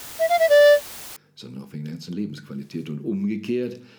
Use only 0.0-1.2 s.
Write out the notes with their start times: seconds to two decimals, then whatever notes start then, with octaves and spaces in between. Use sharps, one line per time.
0.19 E5
0.29 F5
0.39 E5
0.49 D5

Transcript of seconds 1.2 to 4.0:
sondern auch wegen der ganzen Lebensqualität. Und umgekehrt,